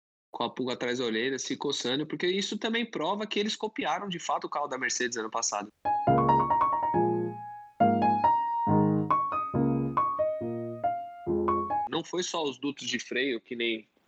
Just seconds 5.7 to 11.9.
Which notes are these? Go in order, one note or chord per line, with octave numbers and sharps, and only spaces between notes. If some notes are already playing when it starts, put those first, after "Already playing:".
G#5
C#2 C#3 A#3 F5
C#6
A#5
C#6
A#5
C#6
A#5
A#5
A#2 F3 G#3 G#5
G#2 F3 A#3 F5
G#5
A#5
G#2 D#3 G#3
C#6
D#6
C#2 C#3 A#3
C#6
D#5
A#2 A#3
F5
F2 F3 G#3
C#6
G#5